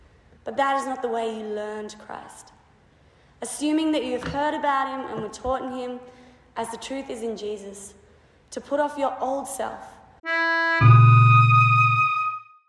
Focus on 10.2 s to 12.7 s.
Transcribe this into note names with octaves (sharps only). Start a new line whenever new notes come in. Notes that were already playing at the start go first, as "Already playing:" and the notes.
E4
A#2 C#3 D#6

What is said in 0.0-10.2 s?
But that is not the way you learned Christ. Assuming that you have heard about him and were taught in him, as the truth is in Jesus, to put off your old self,